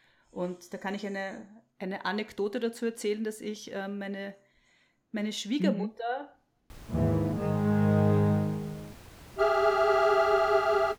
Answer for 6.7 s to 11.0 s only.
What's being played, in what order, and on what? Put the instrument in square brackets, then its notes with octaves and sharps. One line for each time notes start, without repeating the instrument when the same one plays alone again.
[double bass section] D#2 G#2 E3
G#2 D#3 G#3
[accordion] G4 G#4 E5 F6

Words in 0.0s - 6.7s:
Und da kann ich eine, eine Anekdote dazu erzählen, dass ich äh, meine, meine Schwiegermutter, mhm.